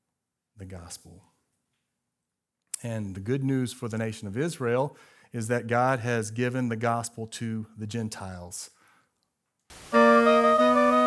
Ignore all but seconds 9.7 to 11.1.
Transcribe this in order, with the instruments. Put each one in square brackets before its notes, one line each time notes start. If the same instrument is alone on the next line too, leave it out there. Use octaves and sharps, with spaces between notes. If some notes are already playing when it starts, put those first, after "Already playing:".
[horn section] A#3 [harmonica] D5
[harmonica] D#5
D#5
[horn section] B3 [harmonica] D#5
[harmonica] D5
D#5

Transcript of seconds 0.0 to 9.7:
the gospel. And the good news for the nation of Israel is that God has given the gospel to the Gentiles